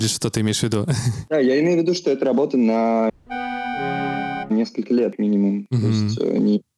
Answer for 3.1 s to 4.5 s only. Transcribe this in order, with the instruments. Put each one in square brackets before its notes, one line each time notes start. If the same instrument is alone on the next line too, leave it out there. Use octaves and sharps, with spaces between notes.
[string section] B3 [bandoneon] F#5 G5
[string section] C#3 F3 G#3